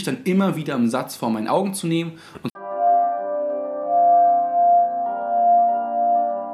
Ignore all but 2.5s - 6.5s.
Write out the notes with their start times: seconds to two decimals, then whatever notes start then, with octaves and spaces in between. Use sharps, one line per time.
2.55 G3 G4
2.71 C3 F4
2.86 C3 G4
3.03 D4
3.18 G3
3.34 C3
3.49 C3 G4
3.65 D4
3.81 F3
3.96 A#2
4.11 A#2 G4
4.27 C4
4.43 F3
4.58 A#2
4.75 A#2
4.90 C4
5.05 G3 A#4
5.21 A#2
5.36 A#2
5.53 D4
5.68 G3 A#4
5.84 A#2
6.00 A#2
6.15 D4
6.30 G3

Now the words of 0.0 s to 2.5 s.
dann immer wieder im Satz vor meinen Augen zu nehmen und